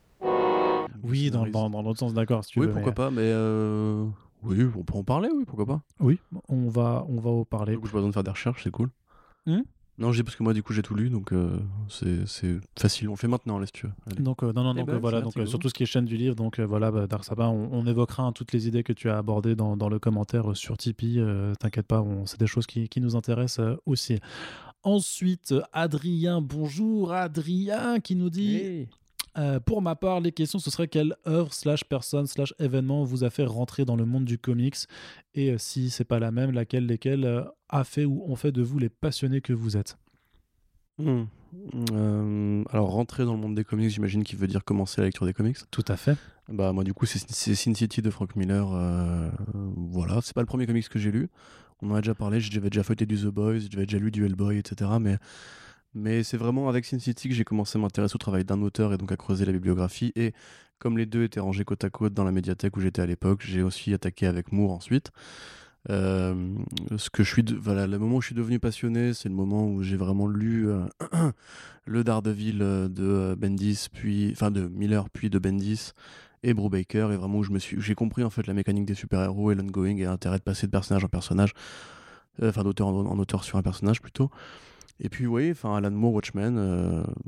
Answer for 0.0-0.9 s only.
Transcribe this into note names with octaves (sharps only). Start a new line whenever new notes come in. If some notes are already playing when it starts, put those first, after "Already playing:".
G#2 D#3 F3 G3 B3 F#4